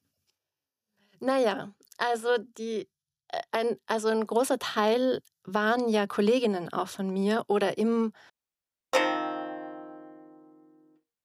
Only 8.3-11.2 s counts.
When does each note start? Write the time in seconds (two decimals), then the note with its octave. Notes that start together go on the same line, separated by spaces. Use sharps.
8.93 D#3 F3 C4